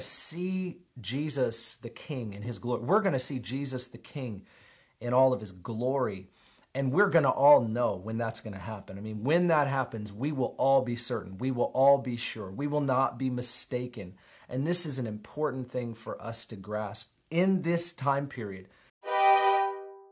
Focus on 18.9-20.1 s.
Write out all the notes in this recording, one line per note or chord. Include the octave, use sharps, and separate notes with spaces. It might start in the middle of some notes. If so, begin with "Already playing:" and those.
G4 B4 D#5 G5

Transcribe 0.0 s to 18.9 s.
see Jesus the King in his glory. We're going to see Jesus the King in all of his glory. And we're going to all know when that's going to happen. I mean, when that happens, we will all be certain. We will all be sure. We will not be mistaken. And this is an important thing for us to grasp in this time period.